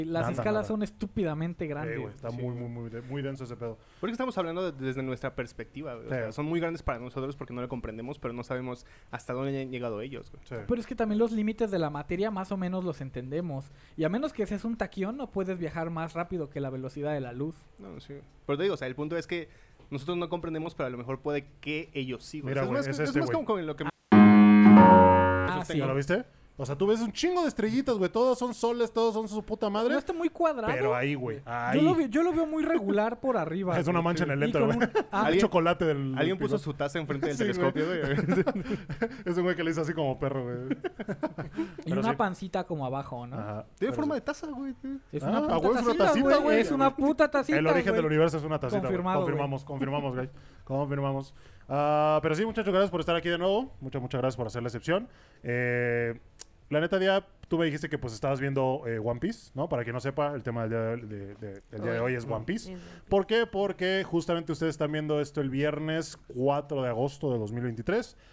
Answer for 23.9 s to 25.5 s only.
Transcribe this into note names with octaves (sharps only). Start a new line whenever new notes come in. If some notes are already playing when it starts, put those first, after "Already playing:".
G#2
G#2
F#2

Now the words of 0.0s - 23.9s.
Las Nada, escalas nada. son estúpidamente güey. grandes. Eh, güey, está Sí, muy, güey. muy, muy, de- muy denso ese pedo. Porque estamos hablando de- desde nuestra perspectiva, güey. O sea, son muy grandes para nosotros porque no lo comprendemos, pero no sabemos hasta dónde han llegado ellos, güey. Sí. Pero es que también los límites de la materia más o menos los entendemos. Y a menos que seas un taquión, no puedes viajar más rápido que la velocidad de la luz. No, sí. Pero te digo, o sea, el punto es que nosotros no comprendemos, pero a lo mejor puede que ellos sí. Mira, O sea, güey, es más, es es este, más como con lo que me